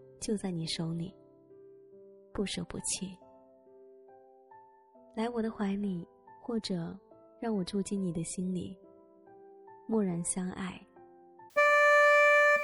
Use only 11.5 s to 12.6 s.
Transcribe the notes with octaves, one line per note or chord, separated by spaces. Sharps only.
D5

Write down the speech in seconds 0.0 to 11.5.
就在你手里，不舍不弃。来我的怀里，或者让我住进你的心里，默然相爱，